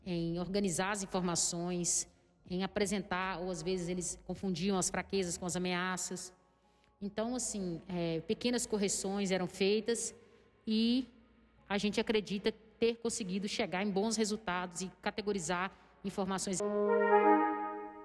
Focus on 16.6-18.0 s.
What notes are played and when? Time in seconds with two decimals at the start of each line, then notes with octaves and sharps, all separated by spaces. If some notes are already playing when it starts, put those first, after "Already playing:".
Already playing: G#3
16.84 A#4
16.97 A#4
17.10 G#4
17.23 D#4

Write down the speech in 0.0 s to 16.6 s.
em organizar as informações, em apresentar, ou às vezes eles confundiam as fraquezas com as ameaças. Então, assim, é, pequenas correções eram feitas e a gente acredita ter conseguido chegar em bons resultados e categorizar informações